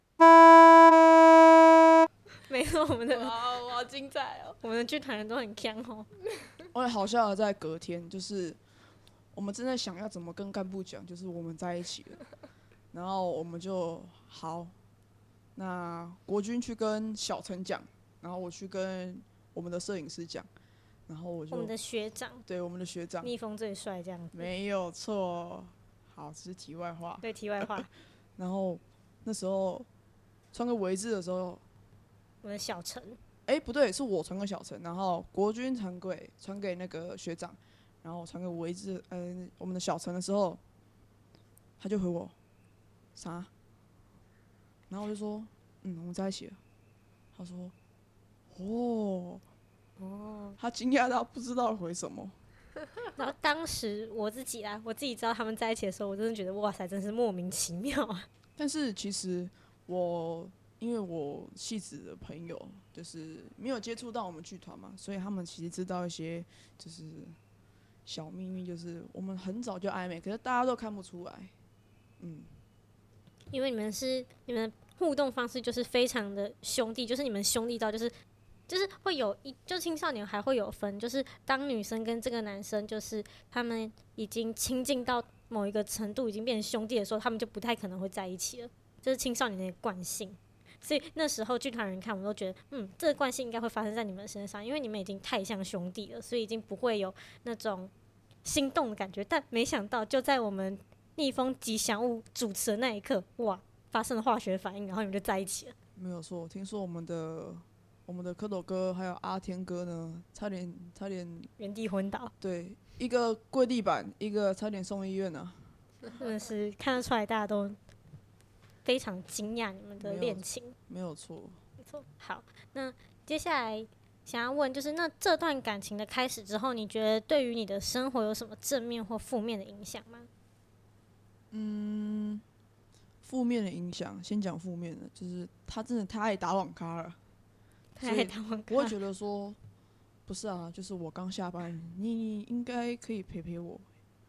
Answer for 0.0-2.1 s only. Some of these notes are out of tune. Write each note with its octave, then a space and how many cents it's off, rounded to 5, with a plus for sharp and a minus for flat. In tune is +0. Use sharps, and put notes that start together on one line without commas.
E4 +0
E4 -25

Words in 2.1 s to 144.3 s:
没错，我们的哇，好精彩哦！我们的剧团人都很强哦。我也好笑的在隔天，就是我们正在想要怎么跟干部讲，就是我们在一起了，然后我们就好，那国军去跟小陈讲，然后我去跟我们的摄影师讲，然后我就我们的学长对我们的学长蜜蜂最帅，这样子。没有错。好，这是题外话。对，题外话，然后那时候穿个围字的时候，我们的小陈哎、不对，是我传给小陈，然后国军传给传给那个学长，然后我传给围字，嗯、我们的小陈的时候，他就回我啥？然后我就说，嗯，我们在一起了。他说，哦，哦，他惊讶到不知道回什么。然后当时我自己啦，我自己知道他们在一起的时候，我真的觉得哇塞，真是莫名其妙啊！但是其实我因为我戏子的朋友就是没有接触到我们剧团嘛，所以他们其实知道一些就是小秘密，就是我们很早就暧昧，可是大家都看不出来。嗯，因为你们是你们互动方式就是非常的兄弟，就是你们兄弟到就是就是会有一就青少年还会有分，就是当女生跟这个男生就是他们已经亲近到某一个程度，已经变成兄弟的时候，他们就不太可能会在一起了，这是青少年的惯性。所以那时候剧团人看，我们都觉得，嗯，这个惯性应该会发生在你们身上，因为你们已经太像兄弟了，所以已经不会有那种心动的感觉。但没想到，就在我们逆风吉祥物主持的那一刻，哇，发生了化学反应，然后你们就在一起了。没有错。听说我们的我们的蝌蚪哥还有阿天哥呢，差点差点原地昏倒，对一个跪地板，一个差点送医院呢、真的是看得出来大家都非常惊讶你们的恋情。没有错。没错。好，那接下来想要问，就是那这段感情的开始之后，你觉得对于你的生活有什么正面或负面的影响吗？负面的影响，先讲负面的，就是他真的太爱打网咖了。太爱打网咖我会觉得说，不是啊，就是我刚下班，你应该可以陪陪我，